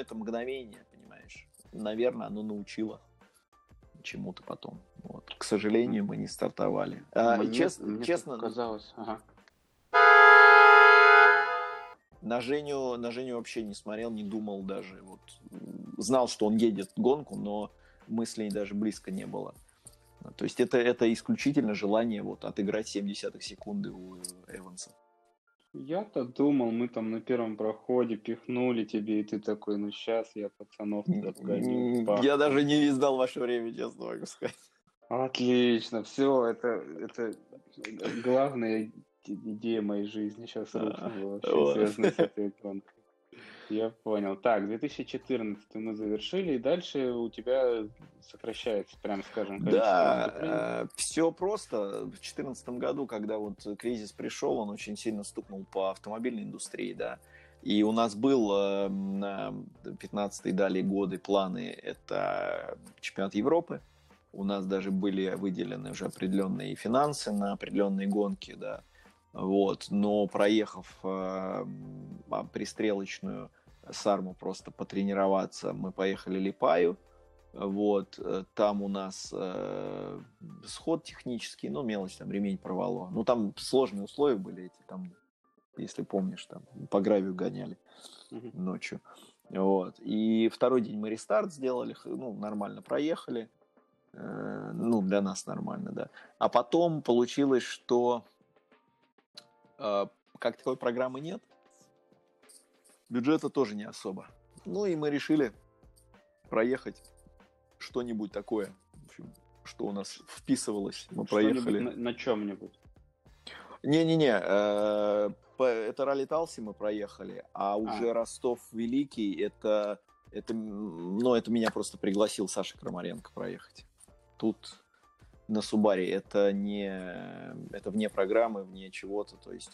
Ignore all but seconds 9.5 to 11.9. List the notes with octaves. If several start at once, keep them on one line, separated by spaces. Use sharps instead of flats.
G#4 A4 B4 F5 G#5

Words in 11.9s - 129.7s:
На Женю, на Женю вообще не смотрел, не думал даже. Вот, знал, что он едет гонку, но мыслей даже близко не было. То есть это, это исключительно желание вот, отыграть 70 секунды у Эванса. Я-то думал, мы там на первом проходе пихнули тебе, и ты такой, ну сейчас я пацанов туда погоню. Я даже не издал ваше время, честно могу сказать. Отлично, все, это, это главная идея моей жизни сейчас рухнула вообще, вот. связанная с этой гонкой. Я понял. Так, 2014 мы завершили, и дальше у тебя сокращается, прям скажем, Да, э, все просто. В 2014 году, когда вот кризис пришел, он очень сильно стукнул по автомобильной индустрии, да. И у нас был э, на 15 далее годы планы, это чемпионат Европы, у нас даже были выделены уже определенные финансы на определенные гонки, да, вот, но проехав э, пристрелочную Сарму просто потренироваться, мы поехали Липаю, вот, там у нас э, сход технический, ну, мелочь, там, ремень порвало. Ну, там сложные условия были эти, там, если помнишь, там, по гравию гоняли mm-hmm. ночью. Вот. И второй день мы рестарт сделали, ну, нормально проехали. Э, ну, для нас нормально, да. А потом получилось, что э, как такой программы нет, бюджета тоже не особо. Ну и мы решили проехать что-нибудь такое, в общем, что у нас вписывалось. Мы проехали. На, на чем-нибудь. Не-не-не, э, это ралли Талси мы проехали, а уже а. Ростов Великий, это, это, ну, это меня просто пригласил Саша Крамаренко проехать тут на Субаре это не это вне программы, вне чего-то. То есть